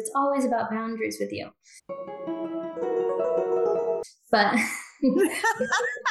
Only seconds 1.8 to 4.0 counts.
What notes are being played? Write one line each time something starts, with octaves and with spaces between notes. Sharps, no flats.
C#5
G#4
E4
E5
E4
B4
F#4 A#4
A#4
A#5
C#5
E5
B4
F#4 A#4
A#4
E5
G#4
A#4 E5